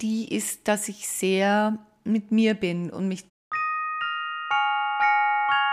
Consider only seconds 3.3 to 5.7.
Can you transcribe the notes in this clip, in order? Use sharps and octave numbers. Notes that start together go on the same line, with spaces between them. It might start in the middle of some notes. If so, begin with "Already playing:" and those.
D#6 A#6 D#7
F6 A#6 F7
G#5 C#6 F6 C#7 F7
G#5 F6 A#6 C#7
C#6 F6 G#6 F7